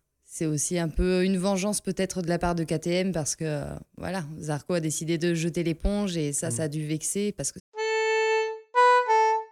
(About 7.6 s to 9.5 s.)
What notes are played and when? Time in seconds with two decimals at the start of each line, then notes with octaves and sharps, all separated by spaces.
7.76 A4
8.76 B4
9.08 A4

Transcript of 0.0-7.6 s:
c'est aussi un peu une vengeance peut-être de la part de KTM parce que euh, voilà, Zarco a décidé de jeter l'éponge et ça, ça a dû vexer parce que